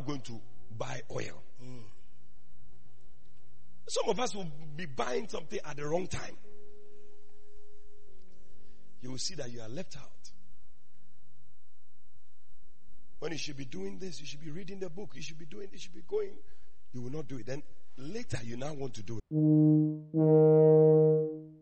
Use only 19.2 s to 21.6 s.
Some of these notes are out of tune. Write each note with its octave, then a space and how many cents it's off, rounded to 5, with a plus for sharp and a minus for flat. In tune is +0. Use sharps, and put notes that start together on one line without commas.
D#3 -25
D#3 +5